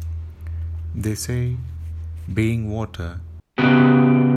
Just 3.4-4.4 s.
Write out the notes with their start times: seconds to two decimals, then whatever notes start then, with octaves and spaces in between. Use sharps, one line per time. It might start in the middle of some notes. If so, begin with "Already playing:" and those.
3.58 C#3 B3 F#4 G4